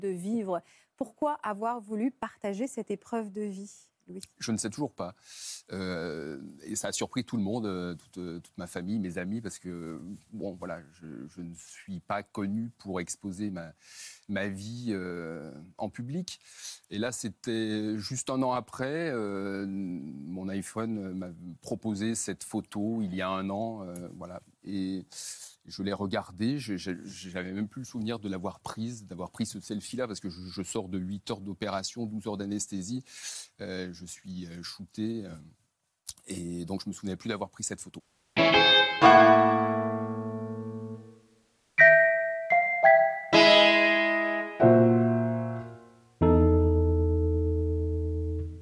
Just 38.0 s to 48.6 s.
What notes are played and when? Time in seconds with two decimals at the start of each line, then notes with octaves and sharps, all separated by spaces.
38.38 E3 C#4 E4
38.54 G#4 C5 G#5 C#7
39.02 A2 A#3 E4 F4 E5 F#5
41.78 E5 G6 A#6 B6 D7
42.50 F5 C7
42.83 E5 G5 G#6 B6
43.33 G#3 E4
44.60 A#2 F4 F#4 C5 E5 F#5
46.21 E2 D#4 A4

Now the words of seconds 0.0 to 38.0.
de vivre. Pourquoi avoir voulu partager cette épreuve de vie, Je ne sais toujours pas. Euh, et ça a surpris tout le monde, euh, toute, euh, toute ma famille, mes amis, parce que, bon, voilà, je, ne suis pas connu pour exposer ma, vie en public. Et là, c'était juste un an après, mon iPhone m'a proposé cette photo il y a un an, voilà. Et je l'ai regardée, j'avais même plus le souvenir de l'avoir prise, d'avoir pris ce selfie-là, parce que je, sors de 8 heures d'opération, 12 heures d'anesthésie. Euh, je suis euh, shooté. Et donc, je me souvenais plus d'avoir pris cette photo.